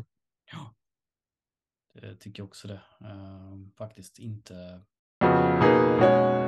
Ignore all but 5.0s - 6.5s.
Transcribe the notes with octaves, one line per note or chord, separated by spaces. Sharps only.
F2 C#3 F3 B3 F#4
B2 A#3 D#4 G#4 B4
B2 G#3 C#4 F#4 C#5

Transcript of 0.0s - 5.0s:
Mm. Ja. Det tycker jag också det. Uh, faktiskt inte